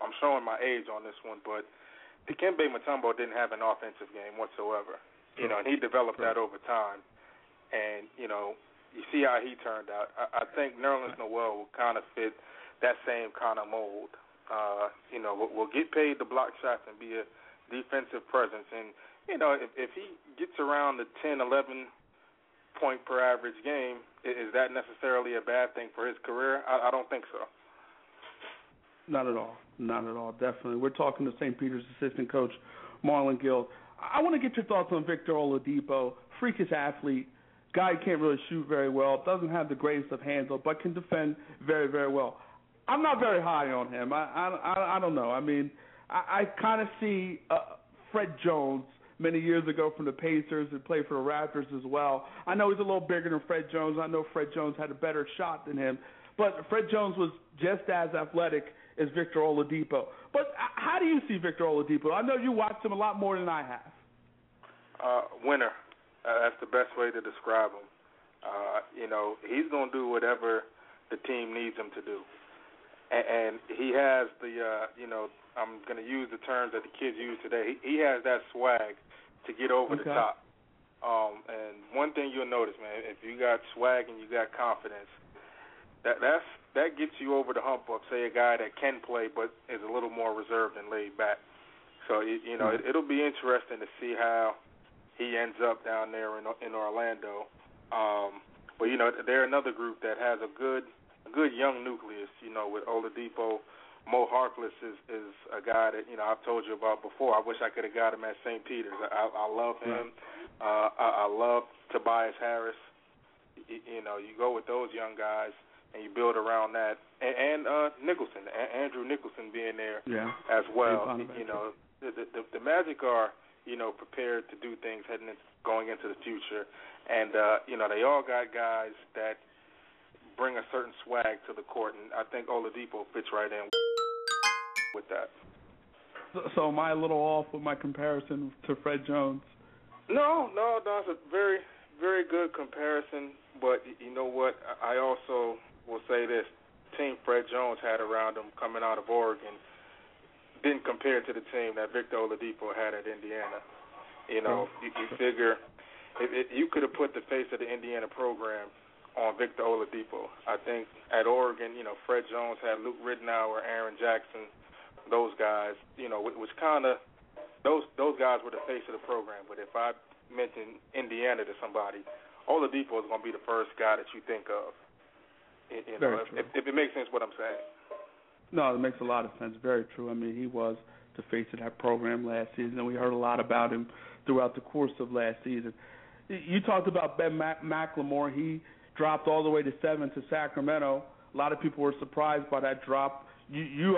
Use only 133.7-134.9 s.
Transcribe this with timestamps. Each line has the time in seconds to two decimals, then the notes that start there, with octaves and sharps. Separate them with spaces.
133.73 A#4
133.97 E6
134.28 D#6 G6
134.43 G#5 C6 F#6 G#6 C7
134.76 A6 C#7 D7